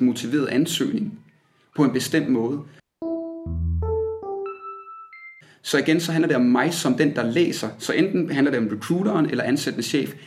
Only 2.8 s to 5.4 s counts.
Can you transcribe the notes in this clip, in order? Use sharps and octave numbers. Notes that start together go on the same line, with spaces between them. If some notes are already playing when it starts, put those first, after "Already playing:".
E4
E2
A4
G4
E6
C7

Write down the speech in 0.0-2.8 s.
motiveret ansøgning på en bestemt måde.